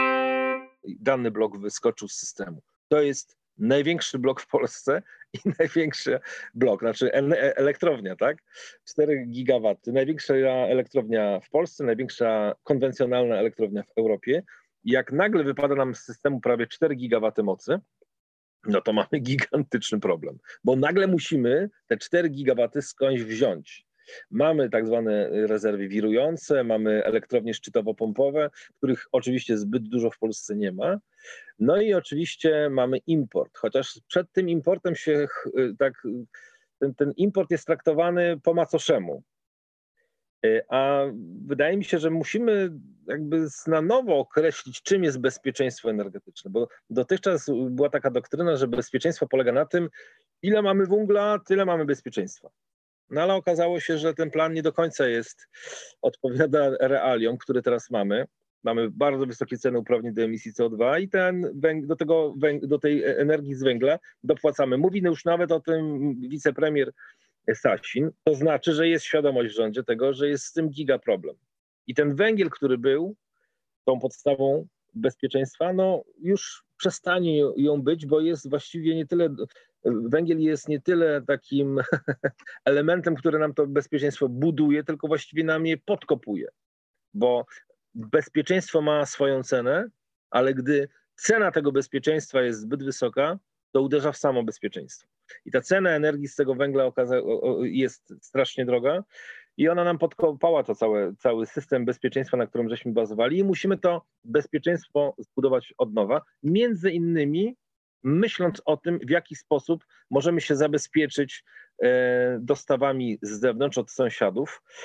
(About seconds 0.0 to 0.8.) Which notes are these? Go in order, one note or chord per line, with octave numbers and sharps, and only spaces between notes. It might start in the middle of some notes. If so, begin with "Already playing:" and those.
Already playing: C4 G4 C5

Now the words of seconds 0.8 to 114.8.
dany blok wyskoczył z systemu. To jest największy blok w Polsce i największy blok, znaczy elektrownia, tak? 4 gigawaty, największa elektrownia w Polsce, największa konwencjonalna elektrownia w Europie jak nagle wypada nam z systemu prawie 4 gigawaty mocy, no to mamy gigantyczny problem, bo nagle musimy te 4 gigawaty skądś wziąć. Mamy tak zwane rezerwy wirujące, mamy elektrownie szczytowo-pompowe, których oczywiście zbyt dużo w Polsce nie ma. No i oczywiście mamy import, chociaż przed tym importem się tak, ten, ten import jest traktowany po macoszemu. A wydaje mi się, że musimy jakby na nowo określić, czym jest bezpieczeństwo energetyczne, bo dotychczas była taka doktryna, że bezpieczeństwo polega na tym, ile mamy węgla, tyle mamy bezpieczeństwa. No ale okazało się, że ten plan nie do końca jest, odpowiada realiom, które teraz mamy. Mamy bardzo wysokie ceny uprawnień do emisji CO2 i ten, do, tego, do tej energii z węgla dopłacamy. Mówi już nawet o tym wicepremier Sasin. To znaczy, że jest świadomość w rządzie tego, że jest z tym giga problem. I ten węgiel, który był tą podstawą bezpieczeństwa, no już przestanie ją być, bo jest właściwie nie tyle, węgiel jest nie tyle takim elementem, który nam to bezpieczeństwo buduje, tylko właściwie nam je podkopuje. Bo bezpieczeństwo ma swoją cenę, ale gdy cena tego bezpieczeństwa jest zbyt wysoka, to uderza w samo bezpieczeństwo. I ta cena energii z tego węgla jest strasznie droga i ona nam podkopała to całe, cały system bezpieczeństwa, na którym żeśmy bazowali i musimy to bezpieczeństwo zbudować od nowa, między innymi myśląc o tym, w jaki sposób możemy się zabezpieczyć e, dostawami z zewnątrz od sąsiadów,